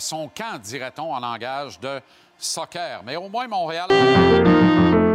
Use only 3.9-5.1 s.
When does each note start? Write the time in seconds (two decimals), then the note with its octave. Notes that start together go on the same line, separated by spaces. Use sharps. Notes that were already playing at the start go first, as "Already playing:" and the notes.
Already playing: A1 G4
3.99 C3
4.15 F2
4.30 A#3
4.45 F3 D#4
4.61 F3
4.77 F2
4.92 A3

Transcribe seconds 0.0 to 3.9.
son camp, dirait-on en langage de soccer. Mais au moins, Montréal